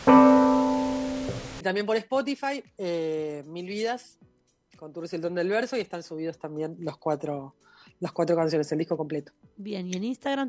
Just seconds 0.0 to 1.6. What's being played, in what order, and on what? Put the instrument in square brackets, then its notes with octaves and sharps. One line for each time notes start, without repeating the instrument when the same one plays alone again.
[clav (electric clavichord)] C4 A4 B4 D5